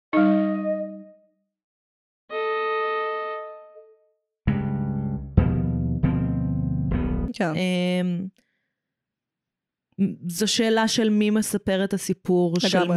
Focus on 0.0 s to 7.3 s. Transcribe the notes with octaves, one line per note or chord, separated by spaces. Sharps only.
G3 D#4 D#5
A4 D#5
C#2 G2
D#2 B2 F3
D2 B2 F3 C4
D#1 B1 B3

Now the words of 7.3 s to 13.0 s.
כן. אה, זו שאלה של מי מספר את הסיפור של לגמרי.